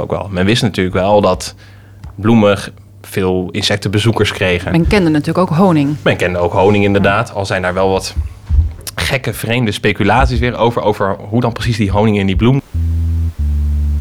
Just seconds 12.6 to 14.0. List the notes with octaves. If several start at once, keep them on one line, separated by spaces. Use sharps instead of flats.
E2
D2